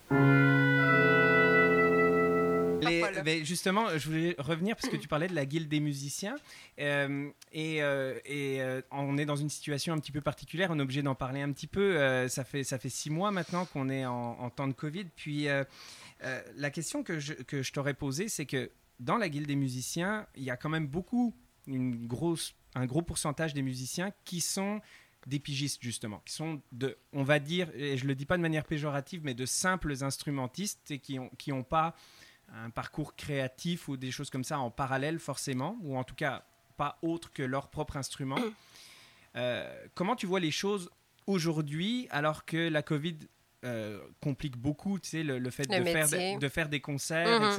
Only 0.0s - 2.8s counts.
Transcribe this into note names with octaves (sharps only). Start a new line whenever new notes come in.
C#3 F4 B4
F2 E5